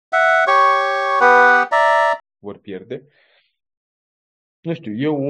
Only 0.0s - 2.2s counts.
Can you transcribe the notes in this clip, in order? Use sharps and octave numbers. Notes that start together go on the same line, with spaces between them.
E5 F#5
G4 C#5 C#6
B3 G4 B4 F#5
D5 E5 A#5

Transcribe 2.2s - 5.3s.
vor pierde. Nu știu, eu